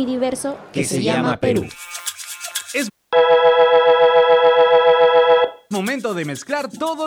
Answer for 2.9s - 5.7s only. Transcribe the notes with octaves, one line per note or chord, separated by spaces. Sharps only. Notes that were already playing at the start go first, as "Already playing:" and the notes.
B4 E5 G#5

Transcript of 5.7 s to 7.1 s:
momento de mezclar todo